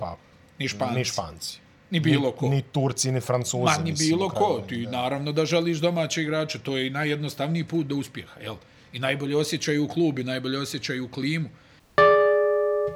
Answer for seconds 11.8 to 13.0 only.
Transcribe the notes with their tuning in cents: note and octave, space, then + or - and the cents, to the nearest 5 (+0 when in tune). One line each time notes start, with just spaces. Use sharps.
G#4 +0 D5 +0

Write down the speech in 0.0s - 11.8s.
Pa, ni Španci. Ni Španci. Ni bilo ko. Ni Turci, ni Francuzi. Ma, ni mislim, bilo ko. Ti da. naravno da želiš domaće igrače. To je i najjednostavniji put do uspjeha, jel? I najbolje osjećaju u klubi, najbolje osjećaju u klimu.